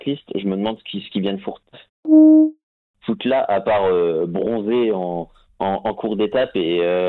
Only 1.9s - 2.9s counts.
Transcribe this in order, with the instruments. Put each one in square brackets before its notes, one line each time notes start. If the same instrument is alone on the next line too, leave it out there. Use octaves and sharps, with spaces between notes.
[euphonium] D#4